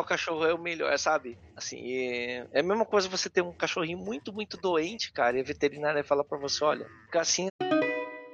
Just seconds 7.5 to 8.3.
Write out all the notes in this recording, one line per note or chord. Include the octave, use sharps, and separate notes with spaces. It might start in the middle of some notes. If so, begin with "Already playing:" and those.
F#4
D#4
B4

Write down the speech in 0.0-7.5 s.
cachorro é o melhor, sabe? Assim, é, é a mesma coisa você ter um cachorrinho muito, muito doente, cara, e a veterinária fala pra você, olha, ficar assim